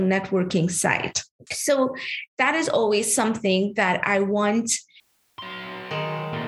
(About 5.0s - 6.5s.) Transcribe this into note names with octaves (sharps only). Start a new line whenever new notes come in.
F#3 C6
D#3 G#3
A#2 A3